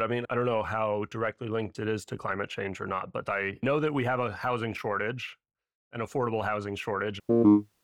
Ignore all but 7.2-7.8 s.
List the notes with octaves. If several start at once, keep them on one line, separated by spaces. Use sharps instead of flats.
A#2
G#2